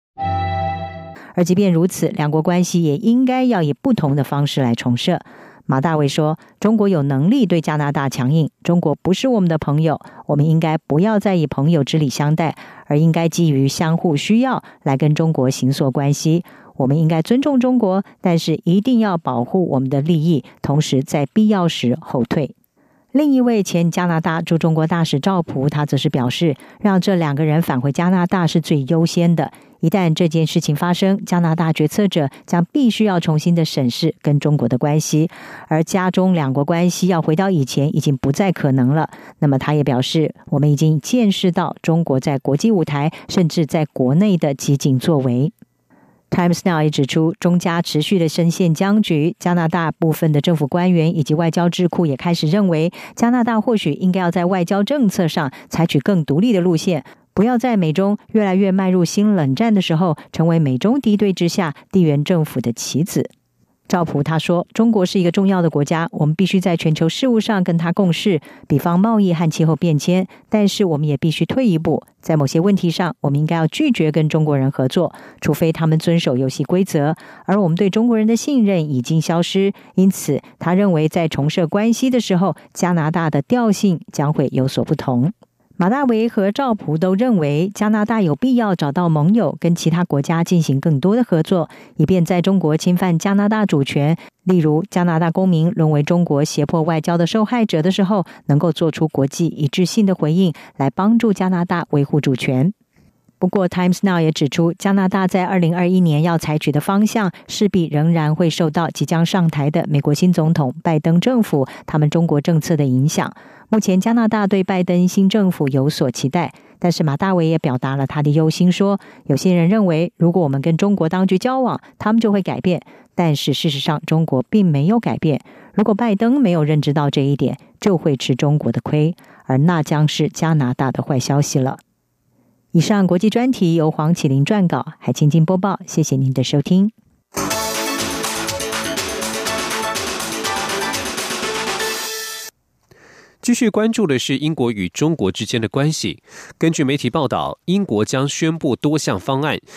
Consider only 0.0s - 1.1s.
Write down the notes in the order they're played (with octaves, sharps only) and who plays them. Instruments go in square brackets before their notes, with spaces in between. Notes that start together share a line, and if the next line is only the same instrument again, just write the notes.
[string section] F#2 E3 E5 [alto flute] G5